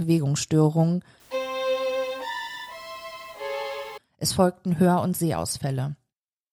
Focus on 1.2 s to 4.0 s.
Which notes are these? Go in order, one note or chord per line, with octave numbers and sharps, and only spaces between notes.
C4 C5
A#5 B5 A6
E5 C6
G#4 A4 C#5 C6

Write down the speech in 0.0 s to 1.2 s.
Bewegungsstörungen,